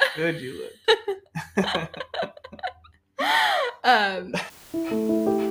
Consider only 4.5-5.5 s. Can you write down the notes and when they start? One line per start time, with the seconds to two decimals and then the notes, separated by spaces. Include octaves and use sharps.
4.74 E4
4.91 A3
5.09 E4
5.26 G4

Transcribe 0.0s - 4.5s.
good you look. um